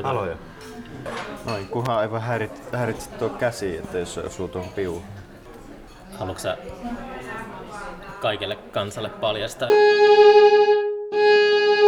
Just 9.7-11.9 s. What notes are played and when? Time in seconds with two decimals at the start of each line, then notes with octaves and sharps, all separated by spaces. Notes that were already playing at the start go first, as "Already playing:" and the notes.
Already playing: G#4
11.15 G#4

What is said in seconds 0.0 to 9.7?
jotain. Haloja. Noin, kunhan ei vaan häirit, häiritse tuo käsi, että jos osuu tuohon piuun. Haluatko sä kaikelle kansalle paljastaa,